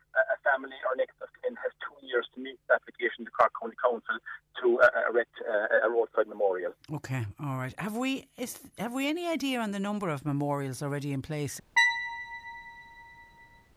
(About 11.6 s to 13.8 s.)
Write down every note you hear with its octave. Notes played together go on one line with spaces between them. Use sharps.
A#5 B6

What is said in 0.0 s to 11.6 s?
a, family or next of kin has two years to meet the application to Cork County Council to uh, erect uh, a roadside memorial. Okay, all right. Have we is have we any idea on the number of memorials already in place